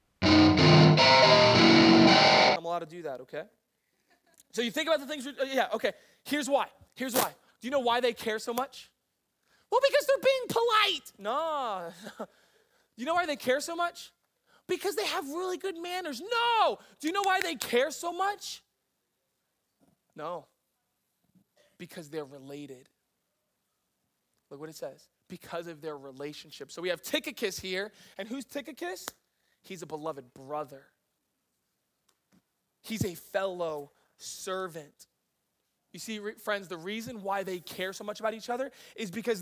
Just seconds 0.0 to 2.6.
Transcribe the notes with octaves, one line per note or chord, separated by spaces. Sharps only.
F#2 D#4
G2 D#3 A3 C4 F4 A4
C5 E5 A#5
A#2 G4 D#5
F#3 A#3 D4 E4 F#4
G4 C5 D5 D#5 F#5 G5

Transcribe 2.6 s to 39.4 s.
I'm allowed to do that, okay? So you think about the things, oh, yeah, okay. Here's why. Here's why. Do you know why they care so much? Well, because they're being polite. No. you know why they care so much? Because they have really good manners. No. Do you know why they care so much? No. Because they're related. Look what it says. Because of their relationship. So we have Tychicus here. And who's Tychicus? He's a beloved brother. He's a fellow servant. You see, friends, the reason why they care so much about each other is because